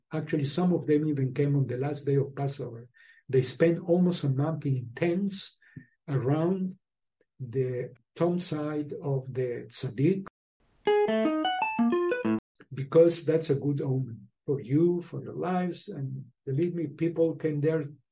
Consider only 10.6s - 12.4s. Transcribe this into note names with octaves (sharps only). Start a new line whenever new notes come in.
G#4
A3
D#4
F#5
A5
A#3
F4
B4
A2